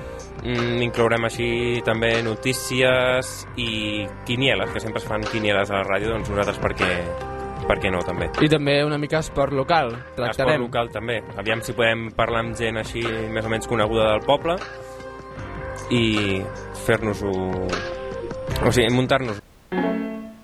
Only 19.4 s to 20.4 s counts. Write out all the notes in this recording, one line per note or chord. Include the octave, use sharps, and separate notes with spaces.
F#3
C#4
A3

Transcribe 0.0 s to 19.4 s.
Mm, inclourem així també notícies i quinieles, que sempre es fan quinieles a la ràdio, doncs nosaltres per què, per què no també. I també una mica esport local. Esport Tractarem. local també. Aviam si podem parlar amb gent així més o menys coneguda del poble i fer-nos-ho... O sigui, muntar-nos